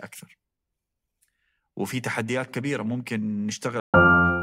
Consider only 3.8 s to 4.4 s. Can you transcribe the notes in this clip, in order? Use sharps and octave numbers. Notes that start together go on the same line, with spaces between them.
F2 D6 F6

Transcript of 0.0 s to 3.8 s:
أكثر. وفي تحديات كبيرة ممكن نشتغل